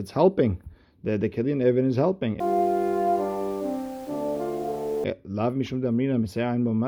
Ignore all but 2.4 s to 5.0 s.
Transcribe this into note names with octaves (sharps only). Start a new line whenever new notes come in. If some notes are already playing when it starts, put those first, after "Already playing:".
Already playing: G2 G3 F4
D4
C4
D2 D3 A3 D4
F4
A4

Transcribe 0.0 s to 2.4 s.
it's helping. The the keli and even is helping.